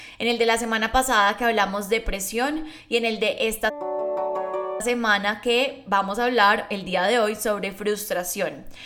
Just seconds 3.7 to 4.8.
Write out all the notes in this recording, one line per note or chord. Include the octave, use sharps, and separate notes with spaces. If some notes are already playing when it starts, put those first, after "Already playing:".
Already playing: D4
F#3
A3
F#3
F#3 C#5
F#3 D5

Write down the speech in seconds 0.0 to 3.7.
En el de la semana pasada que hablamos de presión y en el de esta